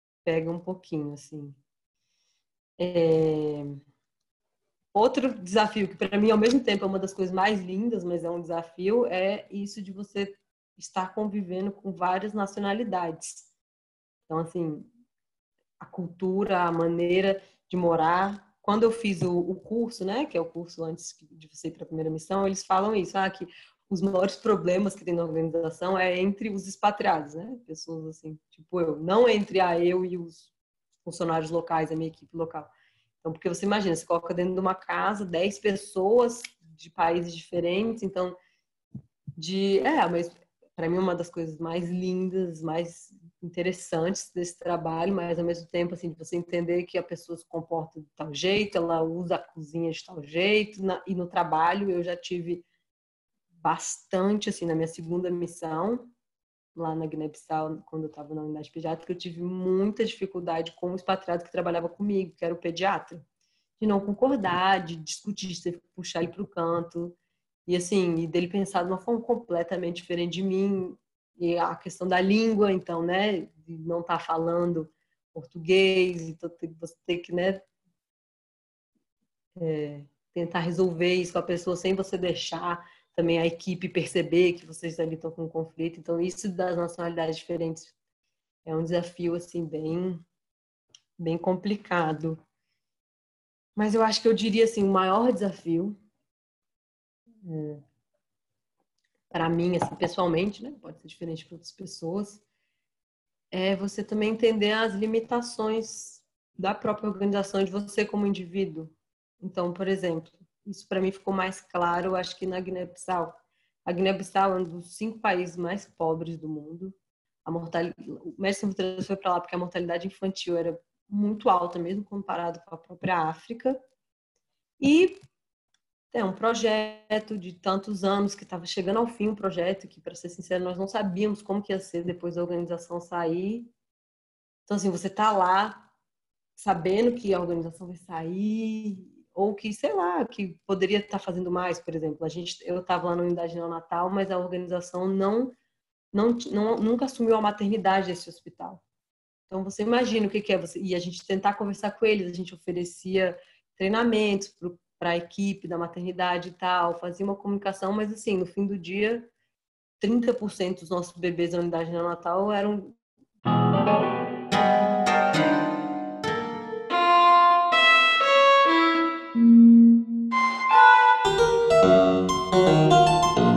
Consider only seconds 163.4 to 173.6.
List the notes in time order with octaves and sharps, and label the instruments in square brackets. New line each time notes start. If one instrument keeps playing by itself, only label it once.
[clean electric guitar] B2 E3 F3 G#3 F#4 G#4
F2 A3 G4 A4 D5
G#4 A4 C#5 D#5 G#5
B3 F#4 G4
[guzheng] G3 G#3 B3 F#4 G#4
A#4 C#5 D#5 F5 G5 A5
D4 D#4 F4 C5 F#5 B5
A#3 A4
[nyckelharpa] F4
E5
C#5
E4
[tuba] A#3
[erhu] C6
[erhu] B4 [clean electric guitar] A5
[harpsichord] G4
A#4
E5
F#2
C6
F#3
D#3
F4
A5
C6
A#1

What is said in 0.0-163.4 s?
pega um pouquinho, assim. É... Outro desafio, que para mim ao mesmo tempo é uma das coisas mais lindas, mas é um desafio, é isso de você estar convivendo com várias nacionalidades. Então, assim, a cultura, a maneira de morar. Quando eu fiz o, o curso, né, que é o curso antes de você ir para a primeira missão, eles falam isso, ah, que os maiores problemas que tem na organização é entre os expatriados, né? Pessoas assim, tipo eu, não entre a eu e os funcionários locais, a minha equipe local. Então, porque você imagina, você coloca dentro de uma casa 10 pessoas de países diferentes, então de é, mas para mim uma das coisas mais lindas, mais interessantes desse trabalho, mas ao mesmo tempo assim, de você entender que a pessoa se comporta de tal jeito, ela usa a cozinha de tal jeito, na, e no trabalho eu já tive bastante, assim, na minha segunda missão, lá na Guiné-Bissau, quando eu estava na unidade pediátrica, eu tive muita dificuldade com o expatriado que trabalhava comigo, que era o pediatra. De não concordar, de discutir, de puxar ele para o canto. E assim, e dele pensar de uma forma completamente diferente de mim. E a questão da língua, então, né? De não estar tá falando português, então você tem que, né? É, tentar resolver isso com a pessoa sem você deixar também a equipe perceber que vocês ali estão com um conflito. Então, isso das nacionalidades diferentes é um desafio, assim, bem, bem complicado. Mas eu acho que eu diria, assim, o maior desafio, é, para mim, assim, pessoalmente, né? Pode ser diferente para outras pessoas, é você também entender as limitações da própria organização de você como indivíduo. Então, por exemplo, isso para mim ficou mais claro, acho que na Guiné-Bissau. A Guiné-Bissau é um dos cinco países mais pobres do mundo. A mortalidade, o Mestre Mutantes foi para lá porque a mortalidade infantil era muito alta, mesmo comparado com a própria África. E é um projeto de tantos anos que estava chegando ao fim, um projeto que, para ser sincero, nós não sabíamos como que ia ser depois da organização sair. Então, assim, você está lá sabendo que a organização vai sair ou que, sei lá, que poderia estar fazendo mais, por exemplo. A gente, eu estava lá na unidade neonatal, mas a organização não, não, não, nunca assumiu a maternidade desse hospital. Então, você imagina o que, que é você. E a gente tentar conversar com eles, a gente oferecia treinamentos para a equipe da maternidade e tal, fazia uma comunicação, mas assim, no fim do dia, 30% dos nossos bebês da unidade neonatal eram